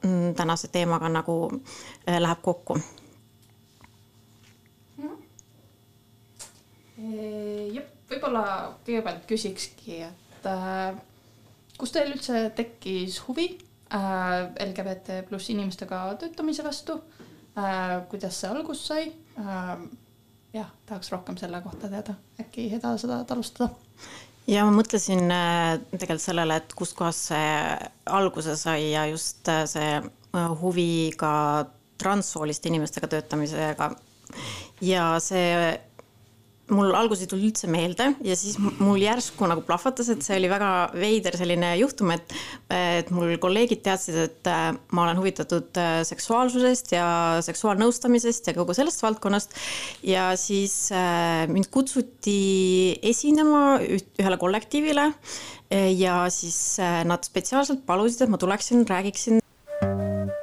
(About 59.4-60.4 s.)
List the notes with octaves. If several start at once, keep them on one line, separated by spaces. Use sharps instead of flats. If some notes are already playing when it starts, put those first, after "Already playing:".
D5
G2
D#5
D5